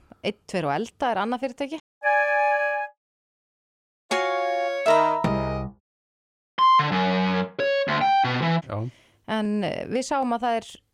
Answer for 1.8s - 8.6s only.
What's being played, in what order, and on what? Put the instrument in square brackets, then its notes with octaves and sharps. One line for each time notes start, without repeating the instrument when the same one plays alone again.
[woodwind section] D5 G#5
[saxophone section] F4 C#5 [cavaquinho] F#4 F5 G#5
[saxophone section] D#3 [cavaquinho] E5 A#5 B5
[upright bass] C2 [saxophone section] G#4 A#4 D#5
[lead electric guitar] C6
D3
F#2
C#5
D2
G5
B2
E3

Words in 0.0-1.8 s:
eitt, tveir og elda er annað fyrirtæki.